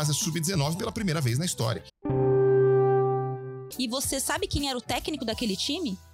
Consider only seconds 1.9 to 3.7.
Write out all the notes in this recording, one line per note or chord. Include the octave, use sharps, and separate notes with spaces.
C3 D4 G4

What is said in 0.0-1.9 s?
Ásia sub-19 pela primeira vez na história.